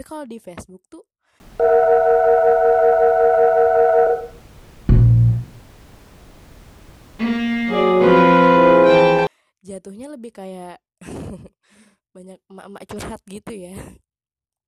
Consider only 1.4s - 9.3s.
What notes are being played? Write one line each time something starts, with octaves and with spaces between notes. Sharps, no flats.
A#4 E5 F#5
A#1
A#3
F#3 G#4 D5
F3 C4 F4 B4
E4 G#4 C5
E3 G5 A5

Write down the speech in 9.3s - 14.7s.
jatuhnya lebih kayak banyak emak-emak curhat gitu ya.